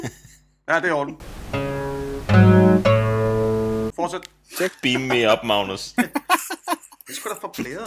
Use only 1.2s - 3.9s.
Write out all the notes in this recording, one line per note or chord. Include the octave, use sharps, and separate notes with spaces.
C#3
G#2 F#3
A2 C#5